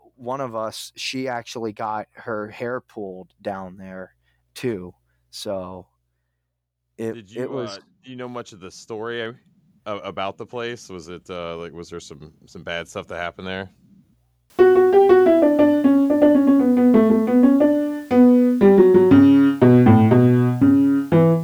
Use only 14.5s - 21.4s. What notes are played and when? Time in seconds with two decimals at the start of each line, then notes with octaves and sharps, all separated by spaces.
14.59 F#4
14.75 F#4
14.93 G4
15.09 F#4
15.26 E4
15.42 D4
15.59 D4
15.84 C#4
16.10 D4
16.22 D4
16.35 C#4
16.47 C#4
16.59 B3
16.77 B3
16.94 A3
17.10 A3
17.27 B3
17.43 C#4
17.60 D4
18.11 B3
18.61 G3
18.78 F#3
18.94 F#3
19.11 C#3
19.62 B2
19.86 A2
20.11 B2
20.61 C#3
21.12 E3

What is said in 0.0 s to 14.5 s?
one of us, she actually got her hair pulled down there too. So it, Did you, it was. Uh, do you know much of the story uh, about the place? Was it uh, like was there some some bad stuff that happened there?